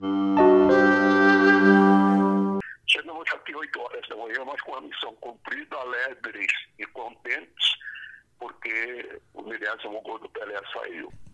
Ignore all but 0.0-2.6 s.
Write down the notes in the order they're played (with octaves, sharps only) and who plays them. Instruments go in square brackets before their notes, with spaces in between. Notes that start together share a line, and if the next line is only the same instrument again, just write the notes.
[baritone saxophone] G2
[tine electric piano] F#4 D#5 A5
[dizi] G4 [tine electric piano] C5
[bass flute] G3